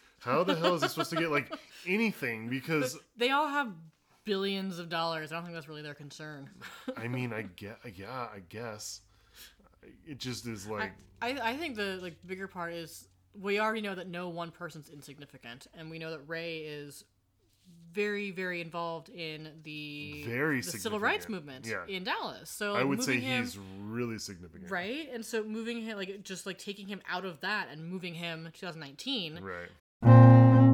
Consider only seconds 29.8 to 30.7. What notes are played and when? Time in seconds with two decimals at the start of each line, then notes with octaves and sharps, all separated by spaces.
30.03 A#2 C4